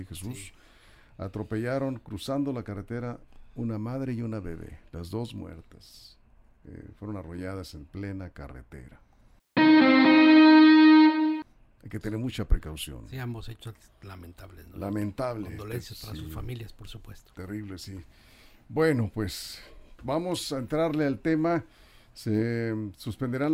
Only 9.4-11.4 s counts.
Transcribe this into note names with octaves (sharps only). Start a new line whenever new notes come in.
D#4
C4
D#4